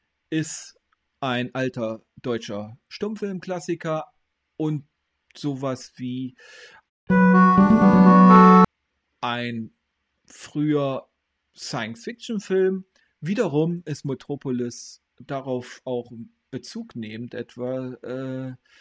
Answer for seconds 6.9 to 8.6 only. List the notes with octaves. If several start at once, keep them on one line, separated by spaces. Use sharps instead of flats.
F#3 B4
F#4
G3 D4
A3
G3 B3
F#3
F#4
A4